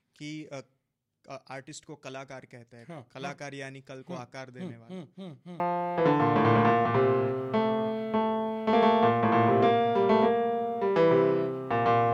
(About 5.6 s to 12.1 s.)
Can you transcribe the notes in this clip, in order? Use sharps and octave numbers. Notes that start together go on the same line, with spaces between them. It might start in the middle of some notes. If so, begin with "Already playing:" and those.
Already playing: F3
E3
D3
A#2
A2
A#2
A2
A#2
A#2
C3
A3
A3
A3
A#3
A3
A#2
A2
A#2
C3
A#3
G3
A3
A#3
G3
E3
C3
A#2
A#2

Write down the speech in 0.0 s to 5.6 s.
कि आर्टिस्ट को कलाकार कहते हैं। हाँ, कलाकार हाँ, यानी कल को हाँ, आकार देने वाला।